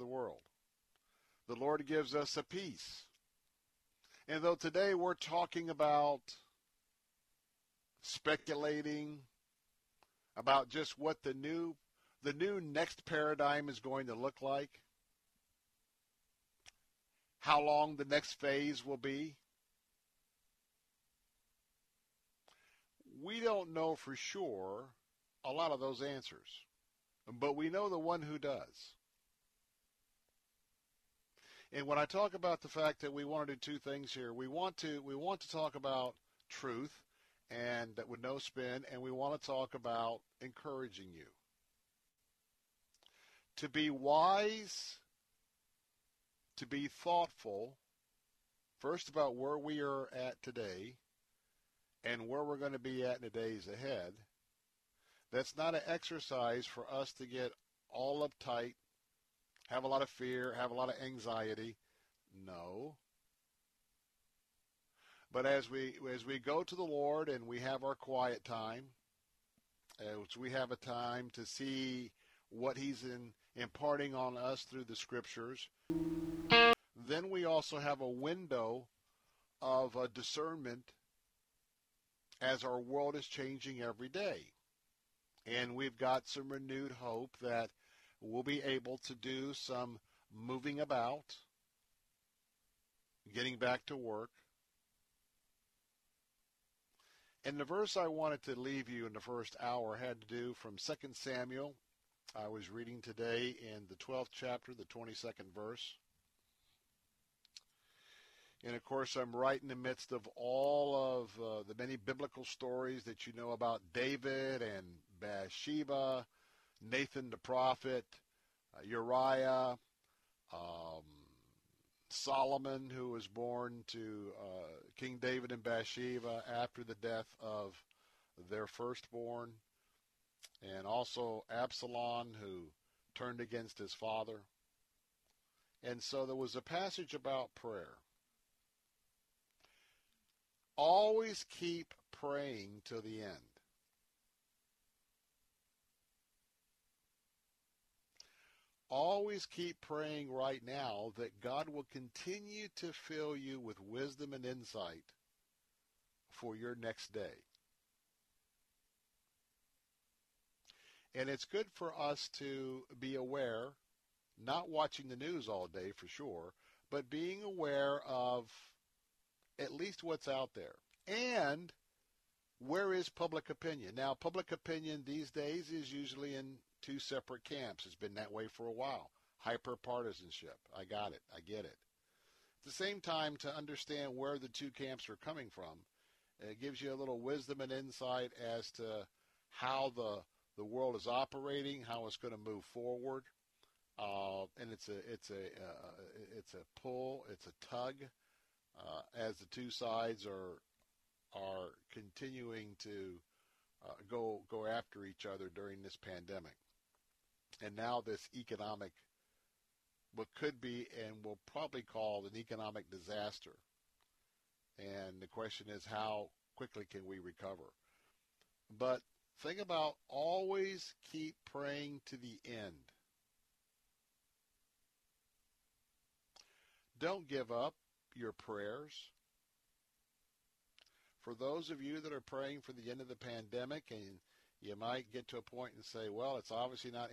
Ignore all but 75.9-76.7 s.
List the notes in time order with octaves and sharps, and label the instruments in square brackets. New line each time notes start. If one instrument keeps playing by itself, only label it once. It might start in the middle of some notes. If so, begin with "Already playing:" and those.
Already playing: [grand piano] E3 D#4
[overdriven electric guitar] A#3